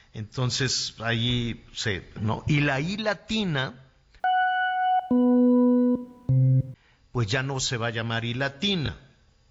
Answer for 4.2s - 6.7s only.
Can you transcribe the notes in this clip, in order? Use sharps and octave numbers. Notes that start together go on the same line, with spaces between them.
F#5
B3
C3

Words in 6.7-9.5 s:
pues ya no se va a llamar I latina.